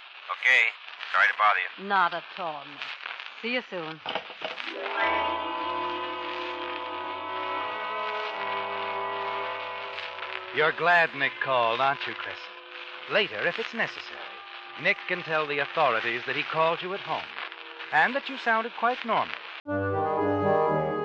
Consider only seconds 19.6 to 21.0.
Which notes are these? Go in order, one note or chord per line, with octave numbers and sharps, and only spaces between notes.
G2 D4
D4
D#3 G3 G4
G#4
G2 G#4
D#3 G3
D#2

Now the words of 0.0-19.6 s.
Okay. Sorry to bother you. Not at all, Nick. See you soon. You're glad Nick called, aren't you, Chris? Later, if it's necessary, Nick can tell the authorities that he called you at home and that you sounded quite normal,